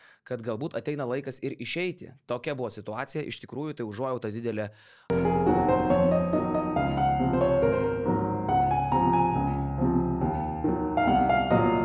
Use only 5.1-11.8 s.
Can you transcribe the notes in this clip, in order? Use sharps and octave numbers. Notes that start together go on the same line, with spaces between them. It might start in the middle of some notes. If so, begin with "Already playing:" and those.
Already playing: F1 A#4
G#4
D#2 D#3 F#3 F#4
C5
F2 C#5
D#5
D#3 F#3 D#5
D#5
C#2 F5
F#5
C3 F3
C5
C#5
G#1 A#4
C5
A#4
G#2 F#3
C#2 F#5
G#5
C3 F3 A#5
G#5
C#2
C3 F3
D#2
D#3 F#3
F5
C2 F#5
F5
A#2 F#3 D#5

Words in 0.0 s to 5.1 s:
kad galbūt ateina laikas ir išeiti. Tokia buvo situacija, iš tikrųjų tai užuojauta didelė